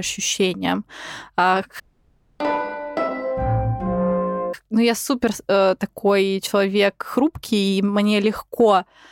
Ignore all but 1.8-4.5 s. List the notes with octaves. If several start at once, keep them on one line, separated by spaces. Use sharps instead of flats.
D4 B4
C4 E5
A#1 A2 G5
A#1 F#3 F4 C5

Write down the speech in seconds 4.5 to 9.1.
ну, я супер э, такой человек хрупкий, и мне легко